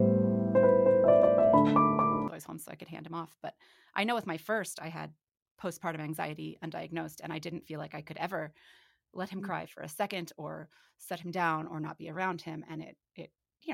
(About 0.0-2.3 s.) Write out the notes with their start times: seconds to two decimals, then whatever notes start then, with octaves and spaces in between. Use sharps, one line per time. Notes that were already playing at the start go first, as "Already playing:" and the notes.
Already playing: A2 G3 B3 C5
0.55 C5
0.63 B4
0.86 C5
1.04 E5
1.08 D5
1.23 D5
1.38 E5
1.53 D3 A3 B5
1.76 D6
1.99 D6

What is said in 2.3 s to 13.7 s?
always home so I could hand him off but I know with my first I had postpartum anxiety undiagnosed and I didn't feel like I could ever let him Mm. cry for a second or set him down or not be around him and it it you